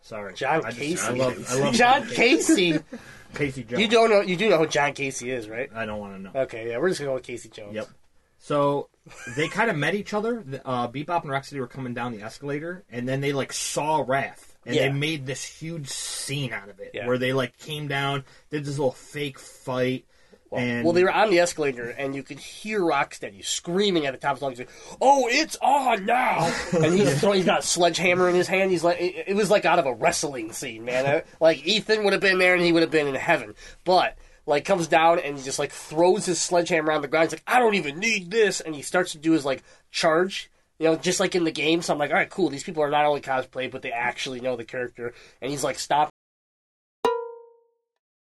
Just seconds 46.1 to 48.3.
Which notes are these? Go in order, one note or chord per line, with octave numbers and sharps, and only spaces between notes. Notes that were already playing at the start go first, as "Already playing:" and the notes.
A#4 B4